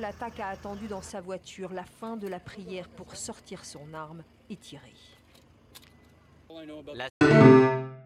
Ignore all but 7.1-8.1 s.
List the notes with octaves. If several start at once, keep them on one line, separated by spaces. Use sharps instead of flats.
D3
A3
C3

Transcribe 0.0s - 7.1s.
l'attaque a attendu dans sa voiture la fin de la prière pour sortir son arme et tirer. La